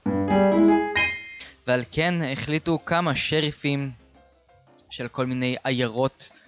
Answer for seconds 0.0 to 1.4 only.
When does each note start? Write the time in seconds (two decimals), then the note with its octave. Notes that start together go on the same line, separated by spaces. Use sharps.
0.06 G2
0.28 G3 G#4
0.52 G#3 E4
0.68 G#4
0.96 A#6 C7 D#7 G7